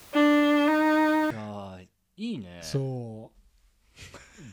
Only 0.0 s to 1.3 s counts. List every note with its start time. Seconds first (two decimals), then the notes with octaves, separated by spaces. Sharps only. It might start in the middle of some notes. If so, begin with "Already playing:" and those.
0.14 D4
0.67 D#4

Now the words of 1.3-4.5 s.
やーいいね。そう。